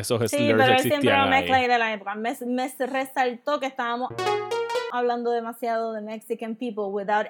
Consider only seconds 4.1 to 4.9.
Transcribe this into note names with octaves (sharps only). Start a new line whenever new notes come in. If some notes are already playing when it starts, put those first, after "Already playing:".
Already playing: A#2
F#4
G#4
A#4
A#4
B4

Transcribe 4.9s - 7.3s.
hablando demasiado de Mexican people without